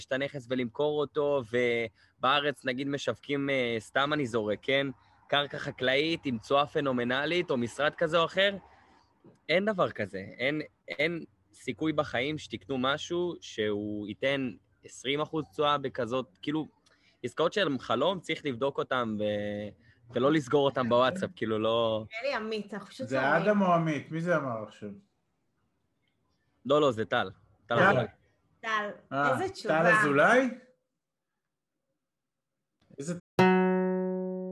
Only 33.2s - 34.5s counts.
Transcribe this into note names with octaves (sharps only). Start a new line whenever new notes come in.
F#3